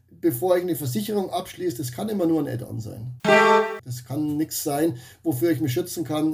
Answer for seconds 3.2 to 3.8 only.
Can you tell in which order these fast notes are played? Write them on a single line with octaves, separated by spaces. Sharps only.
G#3 G4 A3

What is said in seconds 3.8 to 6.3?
Das kann nichts sein, wofür ich mich schützen kann.